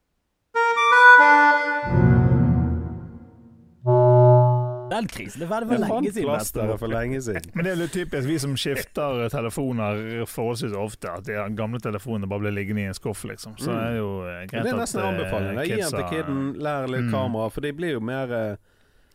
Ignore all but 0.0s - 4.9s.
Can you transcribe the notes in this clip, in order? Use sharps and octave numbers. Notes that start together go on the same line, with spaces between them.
A#4
D6
B4
D4
F#1 C2 F#2 A#2 F3 F#3
E2 A#2 A#3
B2